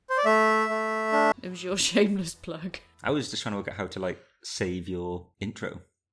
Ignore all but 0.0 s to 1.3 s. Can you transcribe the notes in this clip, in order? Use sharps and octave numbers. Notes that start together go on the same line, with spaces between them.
C5
D5
A3 E5
A3
D4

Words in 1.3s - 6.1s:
It was your shameless plug. I was just trying to work out how to like save your intro.